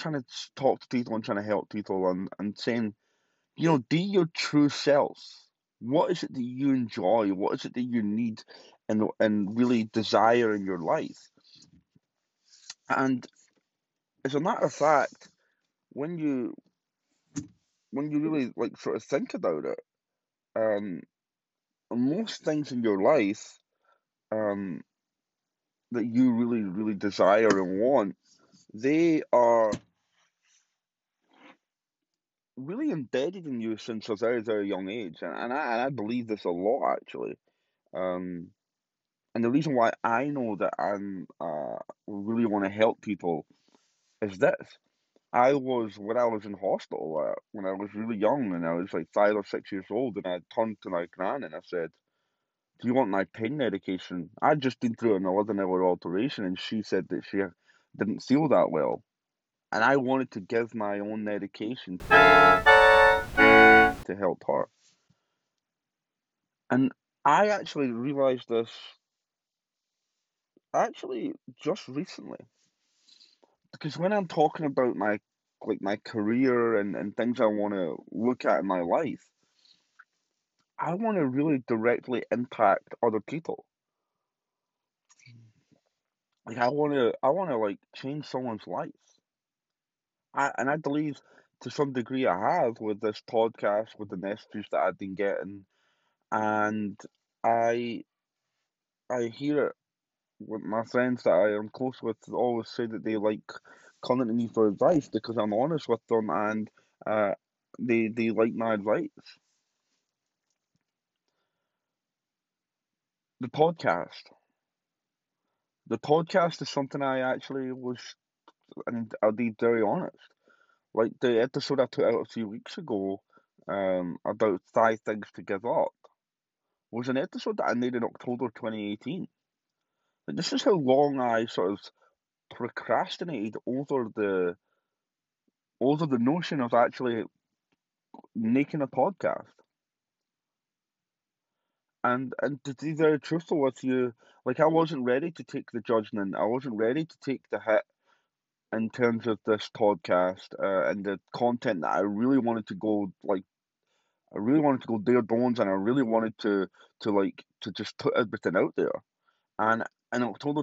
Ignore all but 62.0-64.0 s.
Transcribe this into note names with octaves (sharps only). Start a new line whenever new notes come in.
F#2 D3 A4 E5 F5 G#5
A4 C#5 D5 F#5 A5 A#5
A2 C#4 F#5